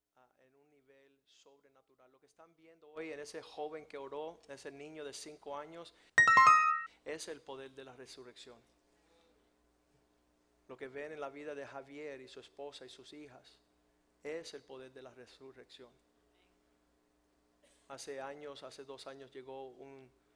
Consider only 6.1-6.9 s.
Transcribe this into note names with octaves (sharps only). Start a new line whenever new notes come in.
A#6
E6
C6
D#6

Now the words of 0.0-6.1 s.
en un nivel sobrenatural. Lo que están viendo hoy en ese joven que oró, ese niño de cinco años,